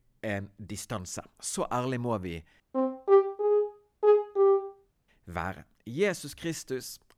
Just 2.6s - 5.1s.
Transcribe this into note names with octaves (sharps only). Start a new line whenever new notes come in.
C4
G4
G#4
G#4
G4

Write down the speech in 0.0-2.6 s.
en distanse. Så ærlig må vi